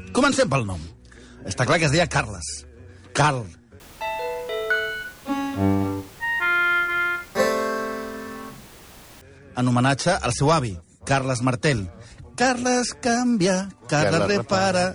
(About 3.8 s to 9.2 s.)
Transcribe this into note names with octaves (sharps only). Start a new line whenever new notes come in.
E5 A5
B4
A4 E5
F#6 C#7
C#4
G2
A#5
F4
F4
G3 A3 C4 C5